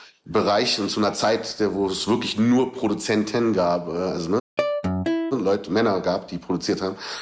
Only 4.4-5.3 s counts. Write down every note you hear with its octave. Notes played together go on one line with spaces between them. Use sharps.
D5
F#2
E4